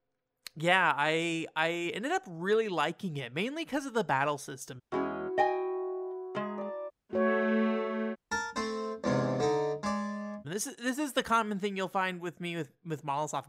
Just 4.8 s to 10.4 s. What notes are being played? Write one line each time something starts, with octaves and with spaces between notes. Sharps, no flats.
E2 G#3 C#4 E4 F#4
D#5 G5 G#5
G#3 G#4 A#5
D5 A5
A3 F#4 C#5
A#4 A5
A3 C4 C5
E2 G#2 C3
D3 D#4
G#3 D5